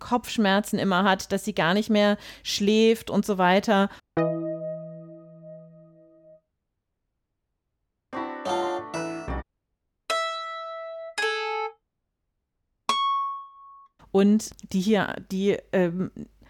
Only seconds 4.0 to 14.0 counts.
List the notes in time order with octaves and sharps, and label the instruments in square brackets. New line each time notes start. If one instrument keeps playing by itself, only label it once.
[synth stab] E3 D#5
[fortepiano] C4 E4 [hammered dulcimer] D4 F#4 B4
[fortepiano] G2 [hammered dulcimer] A3 D4 [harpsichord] D#4 F4 [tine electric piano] C#5 F#5 A5
[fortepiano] C6
[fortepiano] A1 B4 F#6 [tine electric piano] E4 [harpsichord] E5
[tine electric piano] B1 [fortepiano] F2 C3 E3 [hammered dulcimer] F#4 D5
[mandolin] E5
G#4 A4
[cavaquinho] C#6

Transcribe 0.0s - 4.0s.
Kopfschmerzen immer hat, dass sie gar nicht mehr schläft und so weiter.